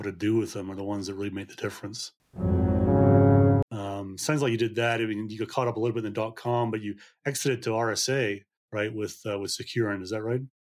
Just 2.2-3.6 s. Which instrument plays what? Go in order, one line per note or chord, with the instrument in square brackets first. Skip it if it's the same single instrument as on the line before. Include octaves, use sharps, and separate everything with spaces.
[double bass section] G#1 F2 F#3
[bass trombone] C#3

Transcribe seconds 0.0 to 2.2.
what to do with them are the ones that really make the difference.